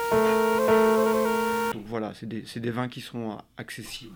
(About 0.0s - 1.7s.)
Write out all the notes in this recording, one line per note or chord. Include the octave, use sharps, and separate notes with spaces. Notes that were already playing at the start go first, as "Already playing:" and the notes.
Already playing: A#4
A3
C5
A3 A#4
C5
A#4
C5
A#4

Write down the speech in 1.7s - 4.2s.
Donc voilà, c'est des, des, vins qui sont accessibles.